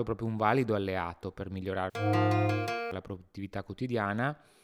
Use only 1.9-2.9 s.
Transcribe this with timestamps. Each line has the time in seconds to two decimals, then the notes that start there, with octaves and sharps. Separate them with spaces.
1.95 G#2 A#3
2.13 F3
2.31 F4
2.49 A#3
2.68 A#3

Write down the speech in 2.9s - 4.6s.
la produttività quotidiana